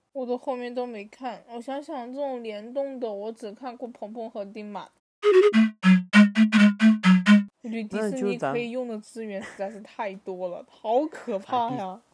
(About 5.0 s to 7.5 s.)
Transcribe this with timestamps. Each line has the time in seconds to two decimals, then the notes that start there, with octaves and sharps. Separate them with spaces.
5.23 G#4
5.33 F#4
5.42 G#4
5.53 A3
5.84 F#3
6.14 G#3
6.36 A3
6.53 A3
6.59 G#3
6.81 A3
7.04 F#3
7.27 G#3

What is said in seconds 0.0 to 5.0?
我的后面都没看。我想想，这种联动的，我只看过鹏鹏和丁满。